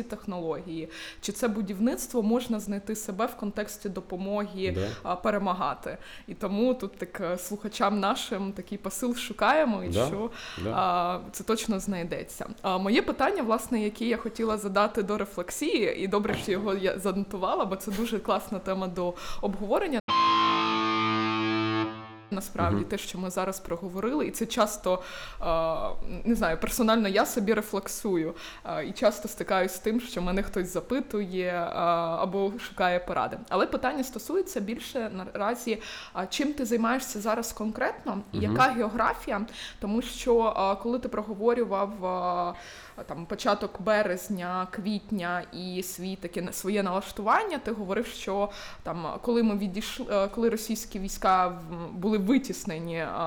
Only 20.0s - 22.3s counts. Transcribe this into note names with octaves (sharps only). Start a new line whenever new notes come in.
A2 C6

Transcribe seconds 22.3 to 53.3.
Насправді, те, що ми зараз проговорили, і це часто не знаю, персонально я собі рефлексую і часто стикаюсь з тим, що мене хтось запитує або шукає поради. Але питання стосується більше наразі, чим ти займаєшся зараз конкретно, Мгм. яка географія, тому що коли ти проговорював там початок березня, квітня і свій таке своє налаштування, ти говорив, що там коли ми відійшли, е, коли російські війська були витіснені